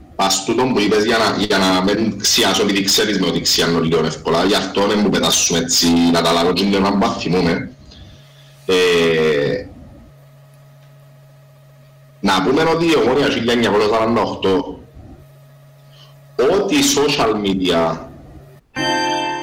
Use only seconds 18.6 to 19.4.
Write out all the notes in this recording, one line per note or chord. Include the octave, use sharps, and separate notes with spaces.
C#3 C4 D#4 F4 A5 G6